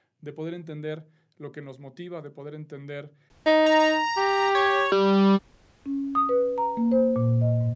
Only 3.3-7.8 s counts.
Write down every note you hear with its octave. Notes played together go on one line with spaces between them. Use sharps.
D#4
A#5
G4
C#5
G3
C#4
D#6
B4
A#5
A#3
C5
A#2
D#5
G#2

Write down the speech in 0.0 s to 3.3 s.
de poder entender lo que nos motiva, de poder entender